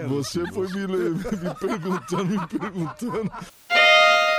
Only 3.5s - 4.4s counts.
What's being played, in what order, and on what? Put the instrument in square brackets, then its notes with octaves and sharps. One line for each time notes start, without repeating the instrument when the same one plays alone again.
[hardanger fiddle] D#5 F5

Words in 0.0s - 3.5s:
Você foi me, le- me perguntando, me perguntando,